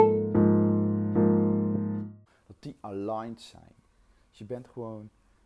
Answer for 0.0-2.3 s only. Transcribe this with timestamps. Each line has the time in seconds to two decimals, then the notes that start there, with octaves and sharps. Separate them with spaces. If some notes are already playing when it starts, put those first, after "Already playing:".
Already playing: G#2 F3 A#3 A4
0.34 G#2 F3 A#3
1.15 G#2 F3 A#3